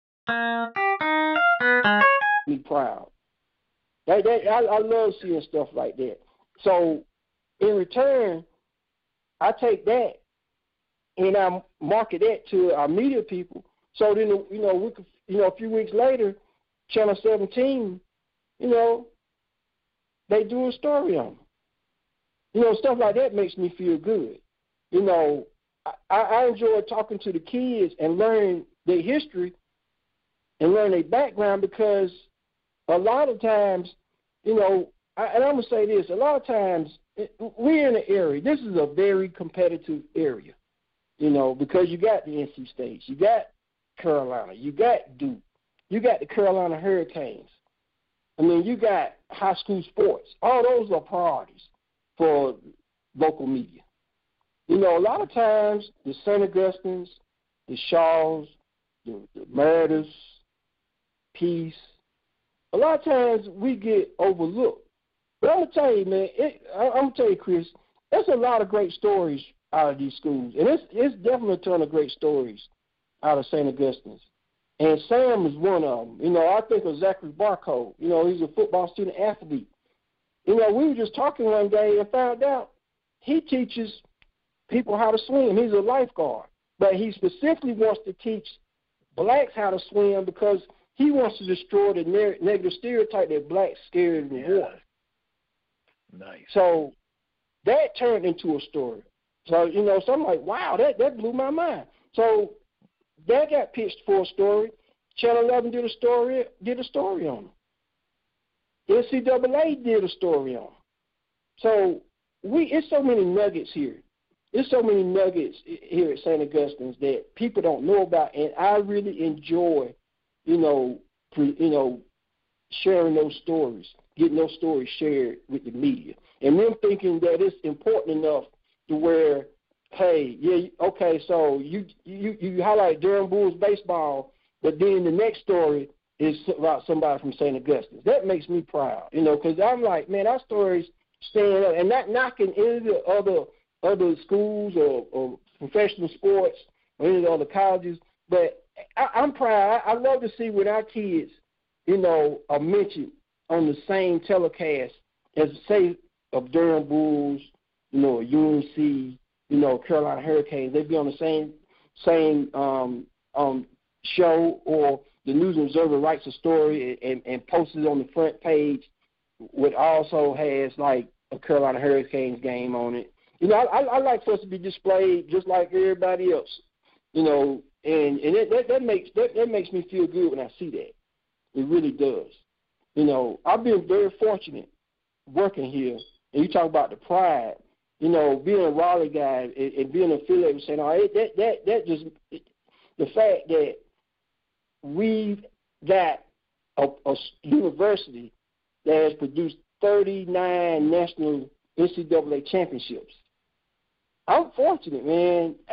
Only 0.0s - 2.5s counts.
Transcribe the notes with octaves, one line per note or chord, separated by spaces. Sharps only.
A#3
G4
D#4
F5
B3
G#3
C#5
G#5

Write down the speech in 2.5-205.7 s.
me proud. That, that I, I love seeing stuff like that. So, in return, I take that and I market that to our media people. So then, you know, we could, you know, a few weeks later, Channel 17, you know, they do a story on them. You know, stuff like that makes me feel good. You know, I, I enjoy talking to the kids and learning their history and learn their background because a lot of times, you know, I, and I'm gonna say this: a lot of times we're in an area. This is a very competitive area, you know, because you got the NC States, you got Carolina, you got Duke, you got the Carolina Hurricanes. I mean, you got high school sports. All those are priorities for local media. You know, a lot of times the St. Augustines, the Shaws, the, the Merediths, Peace, a lot of times we get overlooked. But I'm gonna tell you, man, it, I, I'm gonna tell you, Chris, there's a lot of great stories out of these schools, and it's it's definitely a ton of great stories out of St. Augustine's. And Sam is one of them. You know, I think of Zachary Barco. You know, he's a football student athlete. You know, we were just talking one day and found out he teaches people how to swim. He's a lifeguard, but he specifically wants to teach blacks how to swim because he wants to destroy the ne- negative stereotype that blacks scared the Yeah. Nice. So that turned into a story. So you know, so I'm like, wow, that that blew my mind. So that got pitched for a story. Channel 11 did a story did a story on it. NCAA did a story on. 'em. So we it's so many nuggets here. There's so many nuggets here at St. Augustine's that people don't know about, and I really enjoy, you know, pre, you know, sharing those stories, getting those stories shared with the media, and them thinking that it's important enough to where, hey, yeah, okay, so you you you highlight Durham Bulls baseball, but then the next story is about somebody from St. Augustine's. That makes me proud, you know, because I'm like, man, our stories stand up, and not knocking any of the other other schools or, or professional sports or any of the other colleges, but I, I'm proud. I, I love to see when our kids, you know, are mentioned on the same telecast as say of Durham Bulls, you know, UNC, you know, Carolina Hurricanes. They'd be on the same same um, um, show, or the News Observer writes a story and, and, and posts it on the front page, which also has like a Carolina Hurricanes game on it. You know, I, I like for us to be displayed just like everybody else. You know, and and it, that that makes that, that makes me feel good when I see that. It really does. You know, I've been very fortunate working here, and you talk about the pride. You know, being a Raleigh guy and, and being affiliated with St. R, it, that that that just the fact that we've got a, a university that has produced 39 national NCAA championships. I'm fortunate, man.